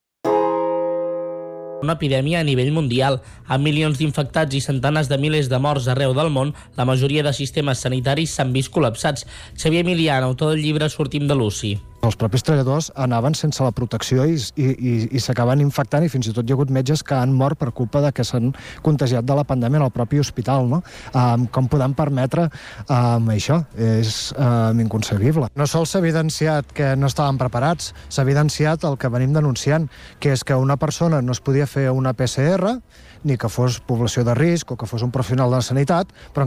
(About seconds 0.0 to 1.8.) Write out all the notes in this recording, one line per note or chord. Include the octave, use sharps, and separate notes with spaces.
E3 G#4 C5 A#5